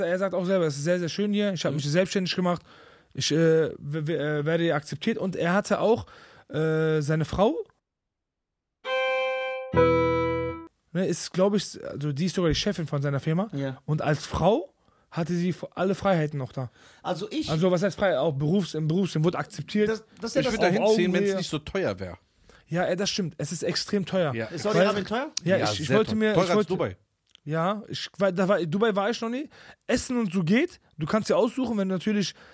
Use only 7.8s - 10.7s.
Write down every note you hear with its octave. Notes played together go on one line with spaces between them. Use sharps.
C5 G5
E2 B2 E4 B4